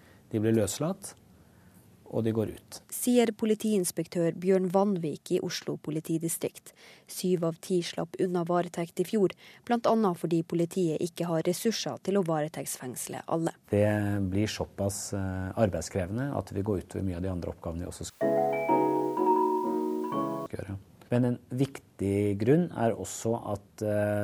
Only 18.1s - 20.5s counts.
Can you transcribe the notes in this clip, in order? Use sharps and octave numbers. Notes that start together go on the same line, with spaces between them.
C#3 G#3 B3 E4 G#4 E5
F#5
G#5
C#3 F#3 B3 D#4 G#4 A#5
F#3 A#3 D#4 F#4 B5
A#5
B5
F#3 A#3 D#4
B5
C#3 E3 G#3 C#4 E4 C#6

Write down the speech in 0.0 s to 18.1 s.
De blir løslatt og de går ut. Sier politiinspektør Bjørn Vanvik i Oslo politidistrikt. Syv av ti slapp unna varetekt i fjor, bl.a. fordi politiet ikke har ressurser til å varetektsfengsle alle. Det blir såpass arbeidskrevende at det vil gå utover mye av de andre oppgavene vi også